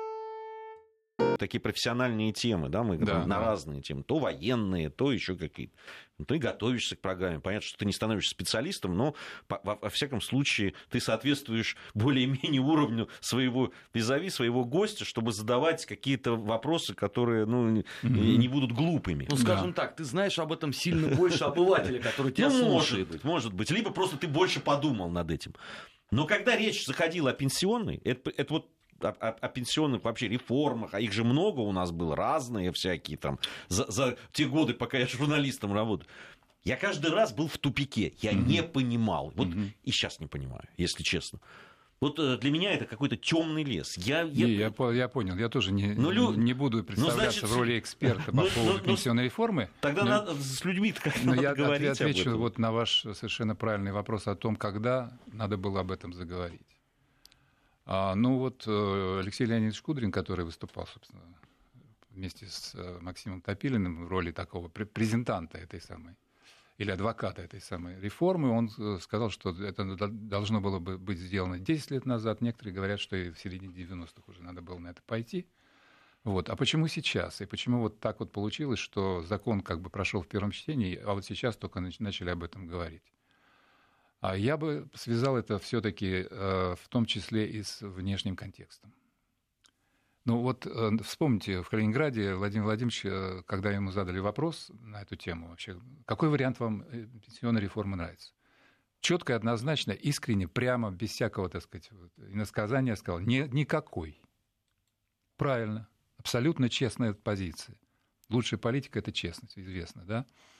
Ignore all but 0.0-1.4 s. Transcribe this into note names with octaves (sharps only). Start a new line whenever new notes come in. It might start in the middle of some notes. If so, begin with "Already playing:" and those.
Already playing: A4
C3 F3 A3 D4 A#4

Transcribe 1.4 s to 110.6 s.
такие профессиональные темы, да, мы да, на да. разные темы, то военные, то еще какие-то. Ну, ты готовишься к программе. Понятно, что ты не становишься специалистом, но во, во всяком случае ты соответствуешь более-менее уровню своего визави, своего гостя, чтобы задавать какие-то вопросы, которые ну, mm-hmm. не будут глупыми. Ну, скажем да. так, ты знаешь об этом сильно больше обывателя, который тебя ну, слушает. Может быть, может быть. Либо просто ты больше подумал над этим. Но когда речь заходила о пенсионной, это, это вот о, о, о пенсионных вообще реформах, а их же много у нас было, разные всякие там, за, за те годы, пока я журналистом работаю. Я каждый раз был в тупике, я mm-hmm. не понимал. Вот mm-hmm. и сейчас не понимаю, если честно. Вот э, для меня это какой-то темный лес. Я, я... Не, я, я понял, я тоже не, ну, лю... не буду ну, представляться ну, значит, в роли эксперта по ну, поводу ну, пенсионной реформы. Тогда но... надо с людьми как но надо я говорить отвечу об этом. вот на ваш совершенно правильный вопрос о том, когда надо было об этом заговорить. А, ну вот э, Алексей Леонидович Кудрин, который выступал, собственно, вместе с э, Максимом Топилиным в роли такого презентанта этой самой или адвоката этой самой реформы, он э, сказал, что это должно было бы быть сделано 10 лет назад. Некоторые говорят, что и в середине 90-х уже надо было на это пойти. Вот. А почему сейчас? И почему вот так вот получилось, что закон как бы прошел в первом чтении, а вот сейчас только начали об этом говорить? А я бы связал это все-таки э, в том числе и с внешним контекстом. Ну вот э, вспомните, в Калининграде Владимир Владимирович, э, когда ему задали вопрос на эту тему вообще, какой вариант вам пенсионной реформы нравится? Четко, однозначно, искренне, прямо, без всякого, так сказать, иносказания сказал, не, никакой. Правильно, абсолютно честная позиция. Лучшая политика– это честность, известно, да?